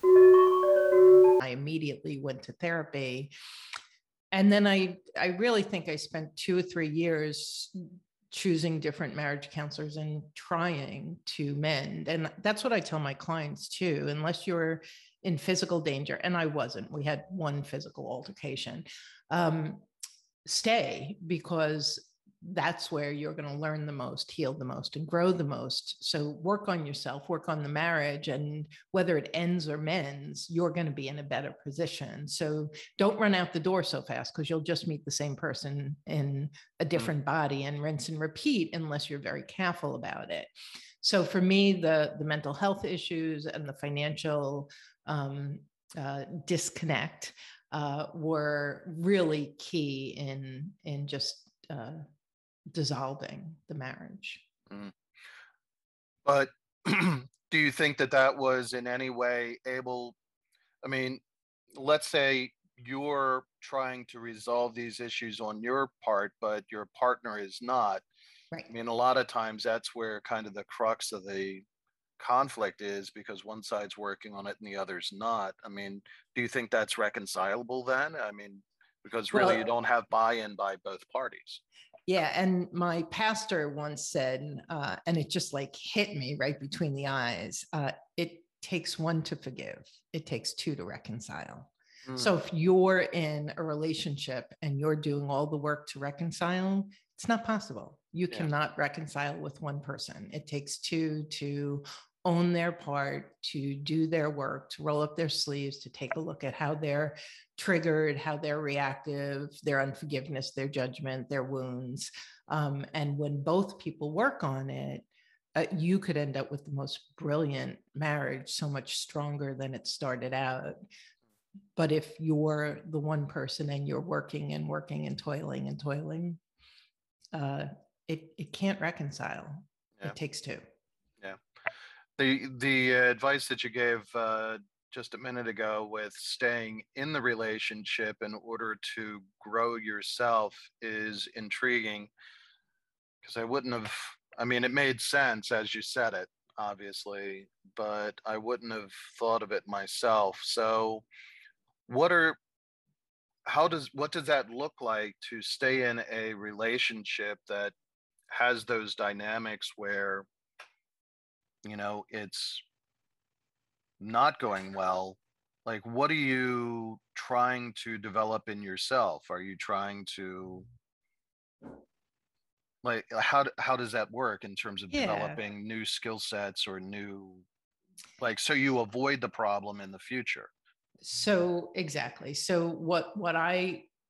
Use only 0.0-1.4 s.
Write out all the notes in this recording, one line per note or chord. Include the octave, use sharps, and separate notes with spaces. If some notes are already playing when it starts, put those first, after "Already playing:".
F#4
D#5
C#6
C#6
D5
C#5
F#4
D5
A5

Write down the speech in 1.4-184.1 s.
I immediately went to therapy. And then I, I really think I spent two or three years choosing different marriage counselors and trying to mend. And that's what I tell my clients too, unless you're in physical danger. And I wasn't, we had one physical altercation. Um, stay because that's where you're going to learn the most, heal the most, and grow the most. So work on yourself, work on the marriage, and whether it ends or mends, you're going to be in a better position. So don't run out the door so fast because you'll just meet the same person in a mm. different body and rinse and repeat unless you're very careful about it. So for me, the the mental health issues and the financial um, uh, disconnect uh, were really key in in just uh, dissolving the marriage. Mm. But do you think that that was in any way able? I mean, let's say you're trying to resolve these issues on your part, but your partner is not. Right. I mean, a lot of times that's where kind of the crux of the conflict is because one side's working on it and the other's not. I mean, do you think that's reconcilable then? I mean, because really well, you don't have buy-in by both parties. Yeah, and my pastor once said, uh, and it just like hit me right between the eyes. Uh, it takes one to forgive. It takes two to reconcile. Mm. So if you're in a relationship and you're doing all the work to reconcile, it's not possible. You yeah. cannot reconcile with one person. It takes two to own their part, to do their work, to roll up their sleeves, to take a look at how they're triggered, how they're reactive, their unforgiveness, their judgment, their wounds. Um, and when both people work on it, uh, you could end up with the most brilliant marriage, so much stronger than it started out. But if you're the one person and you're working and working and toiling and toiling, uh, it, it can't reconcile. Yeah. It takes two. The the advice that you gave uh, just a minute ago with staying in the relationship in order to grow yourself is intriguing because I wouldn't have. I mean, it made sense as you said it, obviously, but I wouldn't have thought of it myself. So, what are how does what does that look like to stay in a relationship that has those dynamics where you know it's not going well. Like what are you trying to develop in yourself? Are you trying to like how how does that work in terms of yeah. developing new skill sets or new like so you avoid the problem in the future? So exactly. So what what i